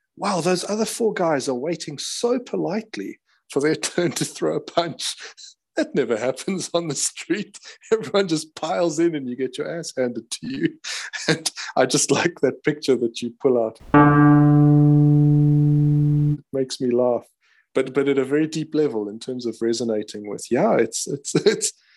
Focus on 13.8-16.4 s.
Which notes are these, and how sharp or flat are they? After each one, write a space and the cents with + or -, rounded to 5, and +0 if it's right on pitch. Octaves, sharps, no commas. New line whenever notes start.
D3 +5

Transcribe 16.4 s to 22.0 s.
It makes me laugh. But but at a very deep level in terms of resonating with yeah it's it's it's